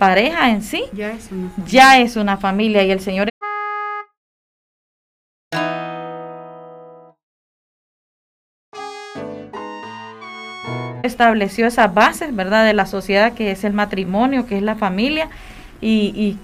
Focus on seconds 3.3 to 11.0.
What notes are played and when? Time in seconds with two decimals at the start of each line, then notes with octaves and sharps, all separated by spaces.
3.42 G#4
5.52 E3 B3 D#4
8.73 G#4 G5 G#5 D6
9.15 G#1 A3 B3 D4
9.53 G#3 B3 D#4 A5 A#5 C6
9.83 A2
10.22 F#4 C#6
10.64 B2 E4 F4 A4 A#4